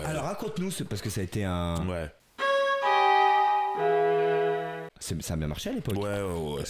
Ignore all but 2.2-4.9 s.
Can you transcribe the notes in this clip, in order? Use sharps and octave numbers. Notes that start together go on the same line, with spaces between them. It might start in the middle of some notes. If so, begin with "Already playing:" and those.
C#5
G4 D#5 G#5 B5
E3 G#4 F5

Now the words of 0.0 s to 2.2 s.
Alors raconte-nous, parce que ça a été un, Ouais.